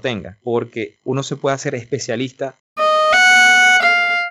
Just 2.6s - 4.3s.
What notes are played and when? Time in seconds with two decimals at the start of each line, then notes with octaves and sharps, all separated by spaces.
2.79 D#5
3.13 F#5
3.83 F5